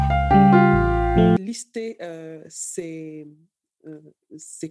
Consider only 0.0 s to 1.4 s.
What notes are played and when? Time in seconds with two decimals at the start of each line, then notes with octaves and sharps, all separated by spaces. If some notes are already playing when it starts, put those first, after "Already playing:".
Already playing: C#2 G5
0.10 F5
0.31 C#3 G3 G4
0.53 F4
0.73 A1
1.16 A2 F3 A3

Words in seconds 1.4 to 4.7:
lister ces, ces,